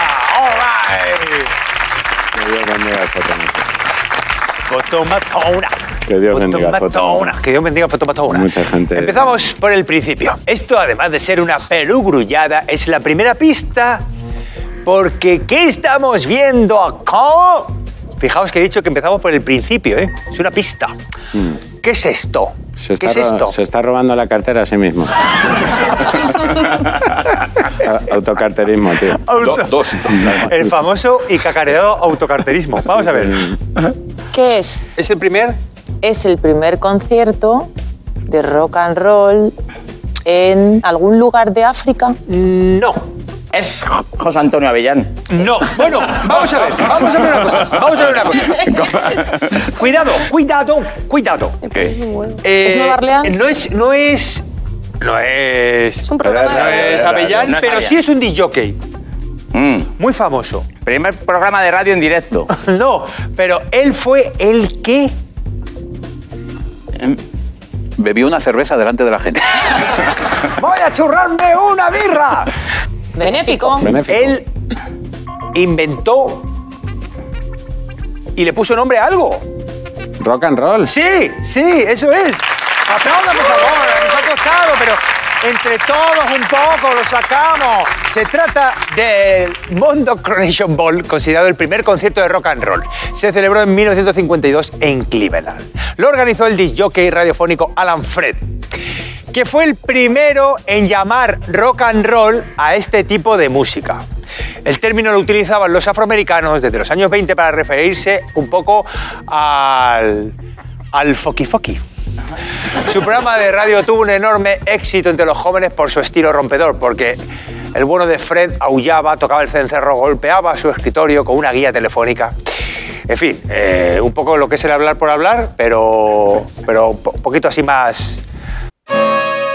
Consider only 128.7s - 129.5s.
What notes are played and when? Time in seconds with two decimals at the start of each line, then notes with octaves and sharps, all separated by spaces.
128.89 C3 E3 A3 C4 C#5 D#5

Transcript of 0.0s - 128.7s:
All right. Que Dios bendiga el fotómetro. Fotomatona. Que Dios bendiga el Fotomatona. Que Dios bendiga Fotomatona. Mucha gente- Empezamos por el principio. Esto, además de ser una pelugrullada, es la primera pista porque ¿qué estamos viendo acá? Fijaos que he dicho que empezamos por el principio, ¿eh? Es una pista. ¿Qué es esto? Mm. Se está, ¿Qué es esto? se está robando la cartera a sí mismo. Autocarterismo, tío. Auto- Do- dos. El famoso y cacareado autocarterismo. Vamos a ver. ¿Qué es? ¿Es el primer? Es el primer concierto de rock and roll en algún lugar de África. No. Es José Antonio Avellán. No. Bueno, vamos a ver. Vamos a ver una cosa. Vamos a ver una cosa. Cuidado, cuidado, cuidado. Eh, ¿Es Nueva Orleans? No es, no es, no es. Es un programa no de... es Avellán, No es pero sí es un DJ, Mm. muy famoso. Primer programa de radio en directo. No, pero él fue el que. Bebió una cerveza delante de la gente. ¡Voy a churrarme una birra! Benéfico. Benéfico. Él inventó y le puso nombre a algo. Rock and roll. Sí, sí, eso es. Aplaudan, por favor, nos ha costado, pero entre todos un poco lo sacamos. Se trata del Mondo Coronation Ball, considerado el primer concierto de rock and roll. Se celebró en 1952 en Cleveland. Lo organizó el disc jockey radiofónico Alan Fred, que fue el primero en llamar rock and roll a este tipo de música. El término lo utilizaban los afroamericanos desde los años 20 para referirse un poco al, al foki foki. Su programa de radio tuvo un enorme éxito entre los jóvenes por su estilo rompedor, porque el bueno de Fred aullaba, tocaba el cencerro, golpeaba su escritorio con una guía telefónica. En fin, eh, un poco lo que es el hablar por hablar, pero, pero un po- poquito así más,